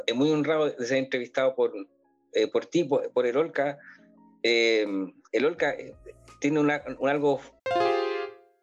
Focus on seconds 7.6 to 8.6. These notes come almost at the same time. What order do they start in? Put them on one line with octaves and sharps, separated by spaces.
C5 F5 F4 G#4 G4